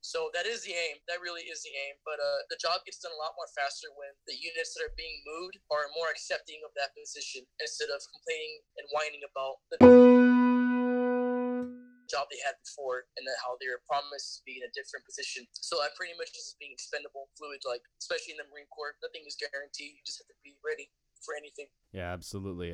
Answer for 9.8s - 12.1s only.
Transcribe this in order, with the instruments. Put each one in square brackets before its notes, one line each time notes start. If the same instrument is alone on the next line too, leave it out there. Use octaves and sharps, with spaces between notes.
[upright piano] B3 B4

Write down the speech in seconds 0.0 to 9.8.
So that is the aim aim. That really is the aim. But uh, the job gets done a lot more faster when the units that are being moved are more accepting of that position instead of complaining and whining about the